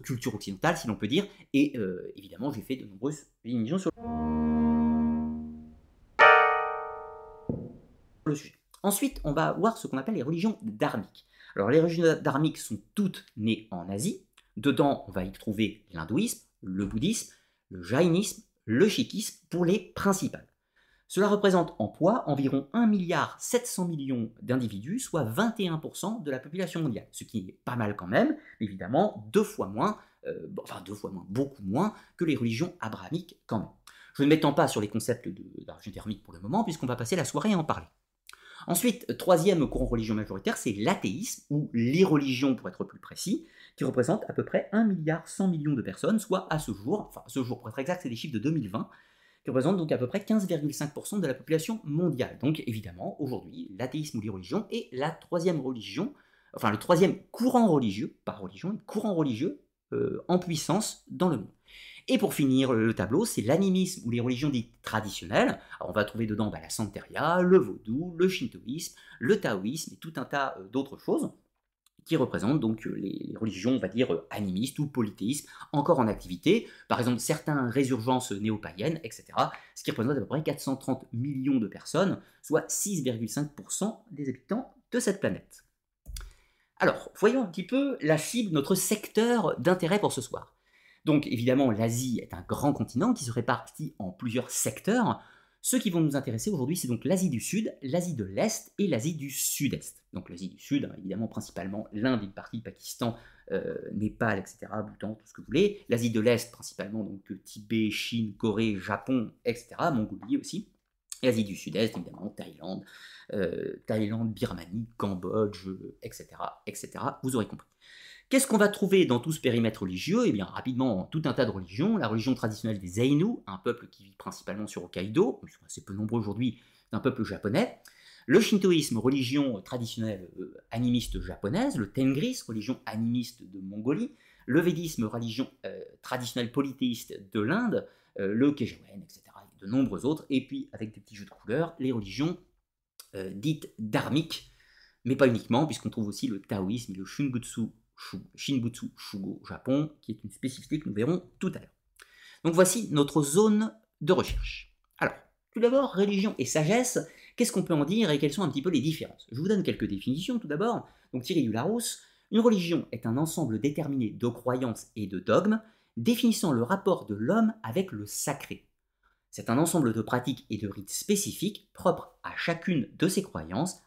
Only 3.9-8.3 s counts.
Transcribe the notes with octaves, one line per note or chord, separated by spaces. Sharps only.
D#2 A#3
A4 A#4 D5 D#5 F#5 G5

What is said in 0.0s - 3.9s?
culture occidentale, si l'on peut dire, et euh, évidemment, j'ai fait de nombreuses émissions sur